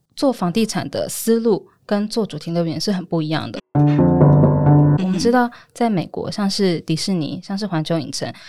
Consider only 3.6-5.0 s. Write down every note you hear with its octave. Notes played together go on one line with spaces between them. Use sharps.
D3
F2
G1
G1
D3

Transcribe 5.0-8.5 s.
嗯、我们知道，在美国，像是迪士尼，像是环球影城，